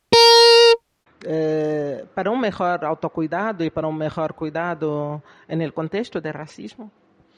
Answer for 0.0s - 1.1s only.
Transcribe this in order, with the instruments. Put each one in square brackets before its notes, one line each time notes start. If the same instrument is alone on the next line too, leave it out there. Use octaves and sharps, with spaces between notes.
[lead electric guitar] A#4